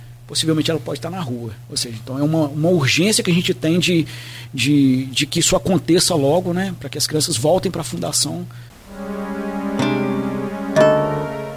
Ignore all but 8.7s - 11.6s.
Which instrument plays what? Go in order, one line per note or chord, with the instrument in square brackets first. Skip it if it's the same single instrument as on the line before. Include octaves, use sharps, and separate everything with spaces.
[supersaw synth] G3 G#3 C#4
[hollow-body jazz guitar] C3 D4
[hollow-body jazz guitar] D2 A4 [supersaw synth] C#3 A3 A#4 [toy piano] D#5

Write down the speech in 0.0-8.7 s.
possivelmente ela pode estar na rua. Ou seja, então é uma, uma urgência que a gente tem de, de, de que isso aconteça logo, né, para que as crianças voltem para a fundação,